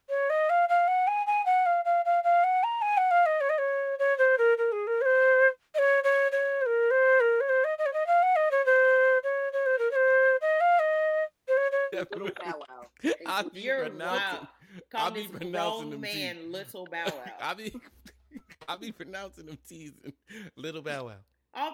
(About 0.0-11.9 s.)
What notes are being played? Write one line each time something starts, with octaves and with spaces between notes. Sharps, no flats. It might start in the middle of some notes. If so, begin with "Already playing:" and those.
C#5
D#5
F5
F5
F#5
G#5
G#5
F#5
F5
F5
F5
F5
F#5
A#5
G#5
F#5
F5
D#5
C#5
D#5
C#5
C#5
C5
A#4
A#4
G#4
A#4
C#5
C5
D#5
C#5
C#5
C#5
C5
A#4
C5
A#4
C#5
C5
D#5
D#5
C#5
D#5
F5
F#5
D#5
C#5
C5
C#5
C#5
C5
A#4
C#5
C5
D#5
F5
D#5
C5
C#5
C#5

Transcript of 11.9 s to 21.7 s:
little Bow Wow. I'll be You're pronouncing, wow. I Call be this pronouncing grown them man T's. little Bow Wow. I'll be, I'll be pronouncing them teasing little Bow Wow. All